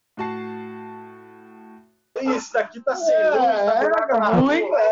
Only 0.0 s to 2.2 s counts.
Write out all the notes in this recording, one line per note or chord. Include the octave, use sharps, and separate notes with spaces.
A2 F#4 A5 C7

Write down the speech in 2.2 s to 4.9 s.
Isso daqui tá sem luz, tá é, ruim.